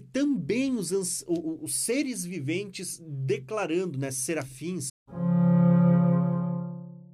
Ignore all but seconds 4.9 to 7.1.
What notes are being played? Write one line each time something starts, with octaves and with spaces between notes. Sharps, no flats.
C#3 F3